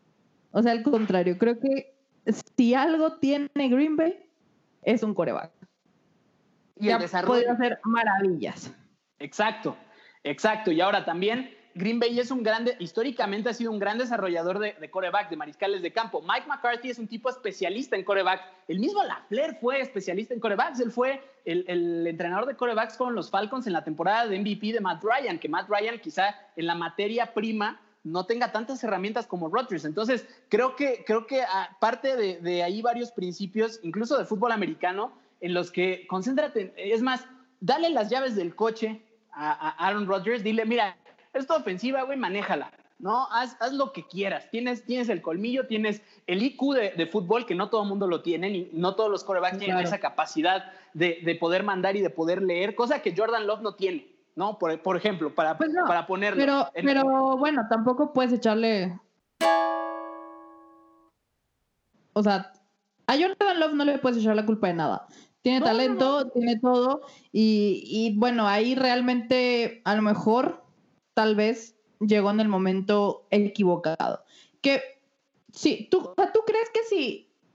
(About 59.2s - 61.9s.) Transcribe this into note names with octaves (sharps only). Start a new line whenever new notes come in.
E4 C#5 D5 G#5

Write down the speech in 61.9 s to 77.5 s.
o sea, a Jordan Love no le puedes echar la culpa de nada. Tiene no, talento, no. tiene todo, y, y, bueno, ahí realmente a lo mejor, tal vez, llegó en el momento equivocado. Que, sí, ¿tú, ¿tú crees que si